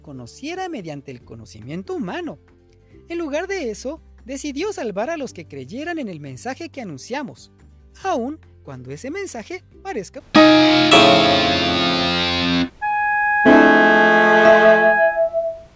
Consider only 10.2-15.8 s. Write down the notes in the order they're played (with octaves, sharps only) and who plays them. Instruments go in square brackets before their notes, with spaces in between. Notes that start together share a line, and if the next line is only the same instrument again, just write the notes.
[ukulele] D#4 [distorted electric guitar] F4 G#5
[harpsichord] A2 C#3 E5 [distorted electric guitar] C4 F4
[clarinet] G#5
[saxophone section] F3 G#3 A3 [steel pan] C4 D4 E4
[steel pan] F4 [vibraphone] E5